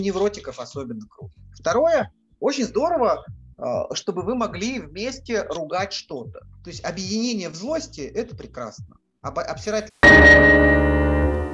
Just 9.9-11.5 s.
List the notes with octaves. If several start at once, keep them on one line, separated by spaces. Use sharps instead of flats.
D2 G#3 D4 D#4 A#6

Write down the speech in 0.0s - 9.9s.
невротиков особенно круто. Второе, очень здорово, а, чтобы вы могли вместе ругать что-то. То есть объединение в злости– это прекрасно. Обсирать